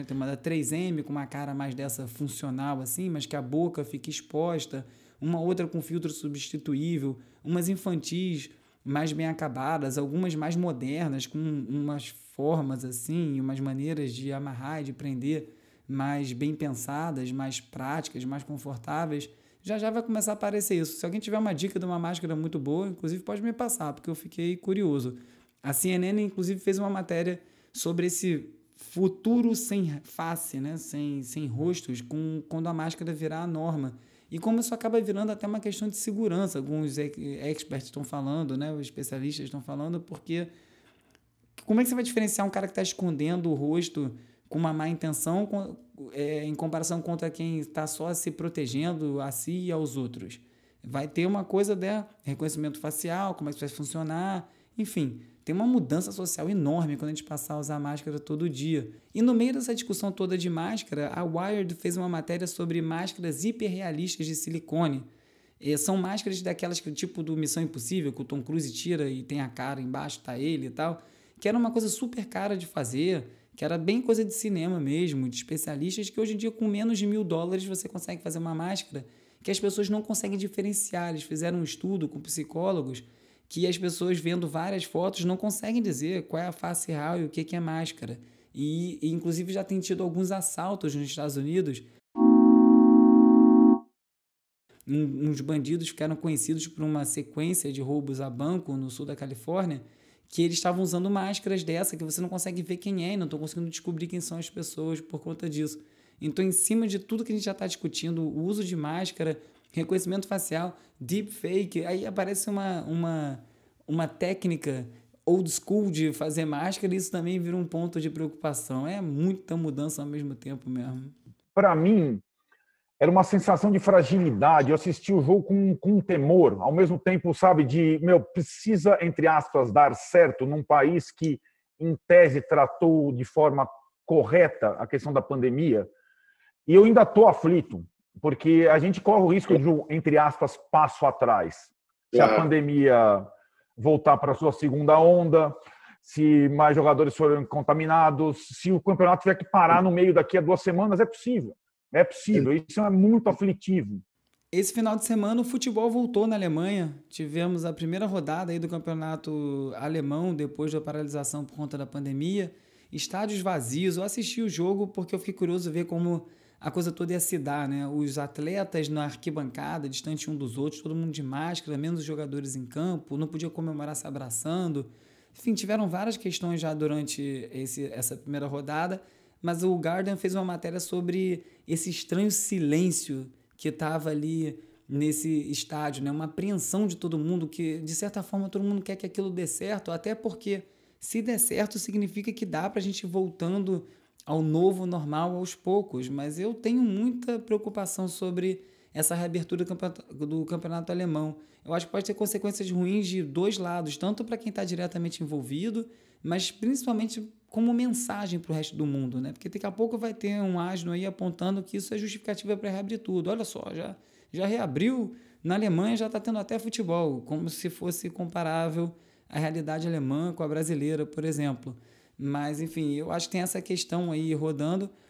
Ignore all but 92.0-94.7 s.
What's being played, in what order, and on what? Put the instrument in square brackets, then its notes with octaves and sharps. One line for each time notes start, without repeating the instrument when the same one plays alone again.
[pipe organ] A#3 C4 D#4 F#4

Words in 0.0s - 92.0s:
Né? Tem uma da 3M com uma cara mais dessa funcional, assim, mas que a boca fica exposta. Uma outra com filtro substituível. Umas infantis mais bem acabadas, algumas mais modernas, com umas formas assim, umas maneiras de amarrar e de prender mais bem pensadas, mais práticas, mais confortáveis. Já já vai começar a aparecer isso. Se alguém tiver uma dica de uma máscara muito boa, inclusive pode me passar, porque eu fiquei curioso. A CNN, inclusive, fez uma matéria sobre esse futuro sem face, né? sem, sem rostos, com, quando a máscara virar a norma. E como isso acaba virando até uma questão de segurança, alguns experts estão falando, né? os especialistas estão falando, porque como é que você vai diferenciar um cara que está escondendo o rosto com uma má intenção com, é, em comparação contra quem está só se protegendo a si e aos outros? Vai ter uma coisa de reconhecimento facial, como é que isso vai funcionar, enfim, tem uma mudança social enorme quando a gente passar a usar máscara todo dia. E no meio dessa discussão toda de máscara, a Wired fez uma matéria sobre máscaras hiperrealistas de silicone. E são máscaras daquelas que tipo do Missão Impossível, que o Tom Cruise tira e tem a cara embaixo, tá ele e tal, que era uma coisa super cara de fazer, que era bem coisa de cinema mesmo, de especialistas, que hoje em dia com menos de mil dólares você consegue fazer uma máscara que as pessoas não conseguem diferenciar. Eles fizeram um estudo com psicólogos que as pessoas vendo várias fotos não conseguem dizer qual é a face real e o que é máscara. E, inclusive já tem tido alguns assaltos nos Estados Unidos.